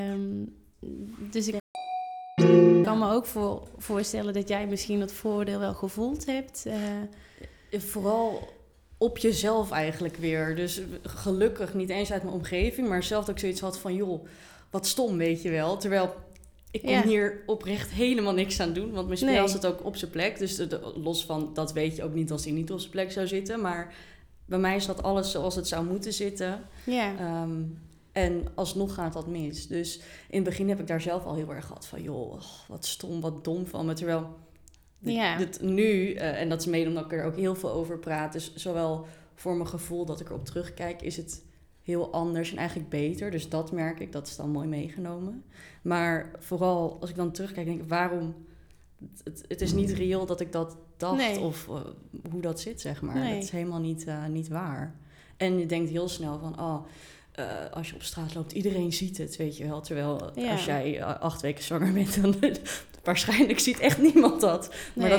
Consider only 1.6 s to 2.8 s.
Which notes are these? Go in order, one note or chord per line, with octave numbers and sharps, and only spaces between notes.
F#5
E3 A3 F4 F#4 A#4 C5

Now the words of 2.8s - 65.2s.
kan me ook voor, voorstellen dat jij misschien dat voordeel wel gevoeld hebt. Uh, Vooral op jezelf eigenlijk weer. Dus gelukkig niet eens uit mijn omgeving, maar zelf ook zoiets had van... joh, wat stom, weet je wel. Terwijl ik kon hier oprecht helemaal niks aan doen. Want mijn spel nee. zit ook op zijn plek. Dus de, los van, dat weet je ook niet als hij niet op zijn plek zou zitten. Maar bij mij zat alles zoals het zou moeten zitten. Ja. Um, en alsnog gaat dat mis. Dus in het begin heb ik daar zelf al heel erg gehad van... joh, wat stom, wat dom van me. Terwijl ja. dit nu, uh, en dat is mede omdat ik er ook heel veel over praat... dus zowel voor mijn gevoel dat ik erop terugkijk... is het heel anders en eigenlijk beter. Dus dat merk ik, dat is dan mooi meegenomen. Maar vooral als ik dan terugkijk, denk ik, waarom... Het, het is niet reëel dat ik dat dacht nee. of uh, hoe dat zit, zeg maar. Nee. Dat is helemaal niet, uh, niet waar. En je denkt heel snel van, oh, uh, als je op straat loopt, iedereen ziet het, weet je wel. Terwijl ja. als jij acht weken zwanger bent, dan waarschijnlijk ziet echt niemand dat. Maar Nee.